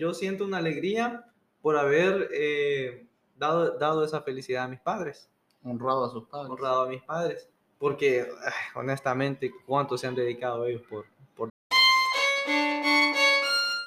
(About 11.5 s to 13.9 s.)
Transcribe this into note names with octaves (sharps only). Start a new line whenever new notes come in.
C6
C#5
D4 C#5
D4 C#6
C#5
F6